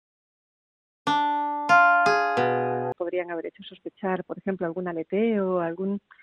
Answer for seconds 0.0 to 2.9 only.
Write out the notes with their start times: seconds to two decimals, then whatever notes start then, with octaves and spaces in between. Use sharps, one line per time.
1.07 D4
1.69 F4
2.06 G#4
2.37 B2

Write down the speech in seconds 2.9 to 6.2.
podrían haber hecho sospechar, por ejemplo, algún aleteo, algún,